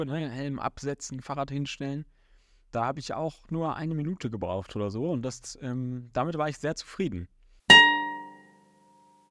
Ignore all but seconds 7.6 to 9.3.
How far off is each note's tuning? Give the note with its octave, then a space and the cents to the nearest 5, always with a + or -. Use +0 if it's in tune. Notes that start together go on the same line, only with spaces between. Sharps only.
A#5 +20